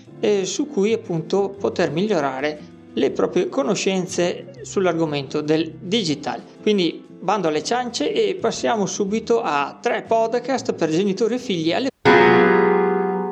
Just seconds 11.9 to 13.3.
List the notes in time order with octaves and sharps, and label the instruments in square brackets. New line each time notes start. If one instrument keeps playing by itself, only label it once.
[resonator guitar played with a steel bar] F#3 G#3 B3 F4 G4 G#4